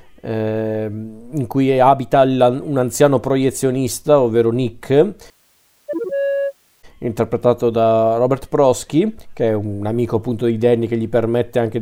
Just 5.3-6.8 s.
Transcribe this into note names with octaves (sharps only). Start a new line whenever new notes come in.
D5
E4
A#4
F#4
C#5